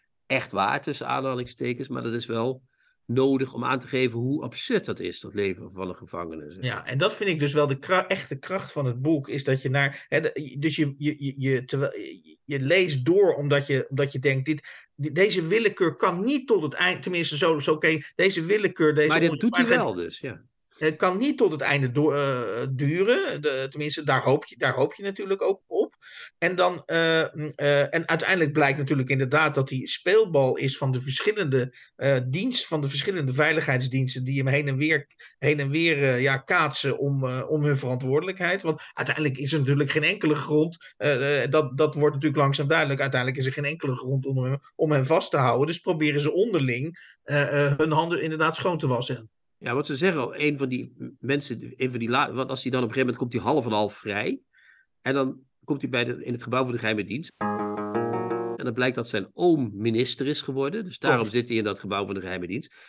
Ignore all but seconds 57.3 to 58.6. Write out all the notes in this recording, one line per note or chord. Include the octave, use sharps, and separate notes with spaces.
G#2 G#4
G#2
G#2
A#2
F#3
A#2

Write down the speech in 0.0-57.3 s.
echt waar tussen aanhalingstekens, maar dat is wel nodig om aan te geven hoe absurd dat is, dat leven van een gevangene. Ja, en dat vind ik dus wel de kra echte kracht van het boek, is dat je naar, hè, dus je, je, je, je, terwijl, je, je leest door omdat je, omdat je denkt, dit, deze willekeur kan niet tot het eind, tenminste zo, zo oké, okay, deze willekeur, deze... Maar dit doet hij wel dus, ja. Het kan niet tot het einde do- uh, duren. De, tenminste, daar hoop, je, daar hoop je natuurlijk ook op. En, dan, uh, uh, en uiteindelijk blijkt natuurlijk inderdaad dat hij speelbal is van de verschillende diensten, van de verschillende veiligheidsdiensten die hem heen en weer, heen en weer ja, kaatsen om, om hun verantwoordelijkheid. Want uiteindelijk is er natuurlijk geen enkele grond, dat, dat wordt natuurlijk langzaam duidelijk, uiteindelijk is er geen enkele grond om hem, om hem vast te houden. Dus proberen ze onderling hun handen inderdaad schoon te wassen. Ja, wat ze zeggen, een van die mensen, een van die la- want als hij dan op een gegeven moment komt hij half en half vrij. En dan komt hij bij de, in het gebouw van de geheime dienst.